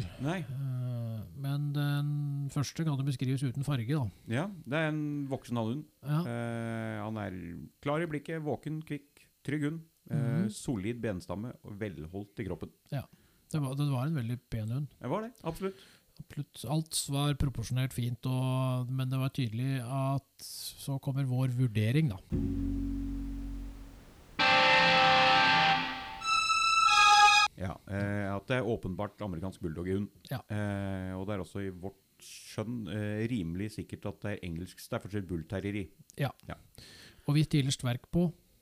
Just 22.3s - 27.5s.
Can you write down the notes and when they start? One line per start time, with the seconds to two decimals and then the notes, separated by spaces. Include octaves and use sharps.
22.32 F#1 C#4
24.40 C4 D4
26.20 E6
26.84 G#5 D#6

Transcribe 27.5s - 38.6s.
Ja, eh, At det er åpenbart amerikansk bulldog-hund. Ja. Eh, og det er også i vårt skjønn eh, rimelig sikkert at det er engelsk Staffordshire bullterrieri. Ja. Ja. Og vi stiller sterkt på